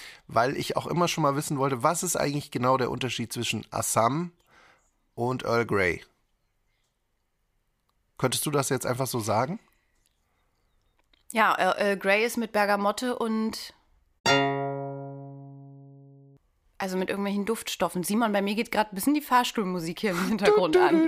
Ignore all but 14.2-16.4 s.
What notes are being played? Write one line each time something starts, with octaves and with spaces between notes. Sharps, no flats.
C#3 F5 A#5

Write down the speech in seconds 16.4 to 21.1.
also mit irgendwelchen Duftstoffen. Simon, bei mir geht gerade ein bisschen die Fahrstuhlmusik hier im Hintergrund an.